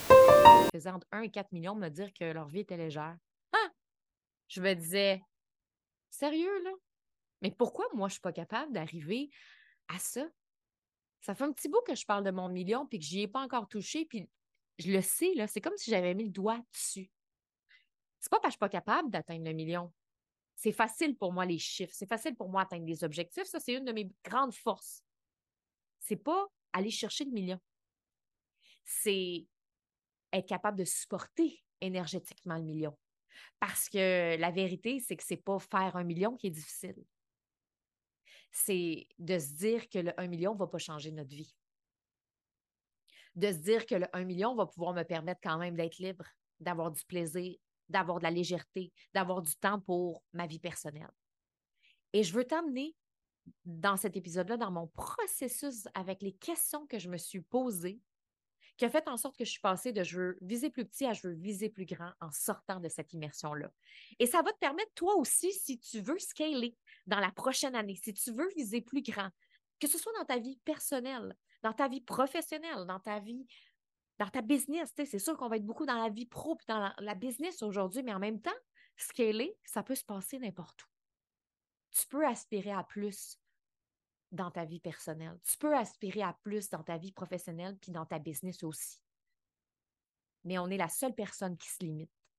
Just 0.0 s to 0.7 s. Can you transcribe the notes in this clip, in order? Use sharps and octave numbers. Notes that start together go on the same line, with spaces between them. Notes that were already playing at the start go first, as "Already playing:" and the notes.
C5
D5
A#5